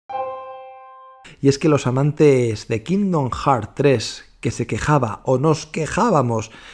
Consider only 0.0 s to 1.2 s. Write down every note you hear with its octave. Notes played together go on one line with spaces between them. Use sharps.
C5 G5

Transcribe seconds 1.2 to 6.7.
y es que los amantes de Kingdom Hearts 3 que se quejaba o nos quejábamos